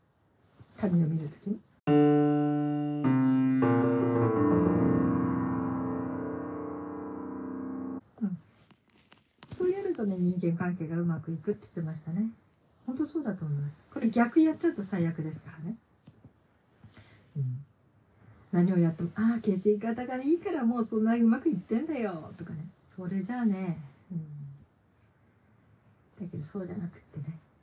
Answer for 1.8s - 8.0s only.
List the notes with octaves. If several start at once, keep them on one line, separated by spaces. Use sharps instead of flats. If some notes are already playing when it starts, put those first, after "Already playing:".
D3
C3
A#2
A#2
A#2
A#2
A2
G2
F2
A#2
C3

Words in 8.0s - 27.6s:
うん。そうやるとね、人間関係がうまくいくって言ってましたね。本当そうだと思います。これ逆やっちゃうと最悪ですからね。何をやっても、ああ、血液型がいいからもうそんなうまくいってんだよ、とかね。それじゃあね、うん。だけどそうじゃなくってね。